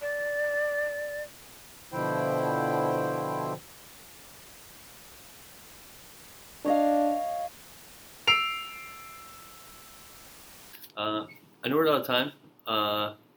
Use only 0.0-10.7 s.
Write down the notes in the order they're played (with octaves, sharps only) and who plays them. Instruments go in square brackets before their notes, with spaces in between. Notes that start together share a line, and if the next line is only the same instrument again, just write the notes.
[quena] D5
[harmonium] B2 D3 F3 E4 C5 G5
[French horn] D4 [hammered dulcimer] C#5 D#5 F5
[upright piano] E6 C7 D7 F7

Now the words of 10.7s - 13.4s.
Uh, I know we're out of time, uh,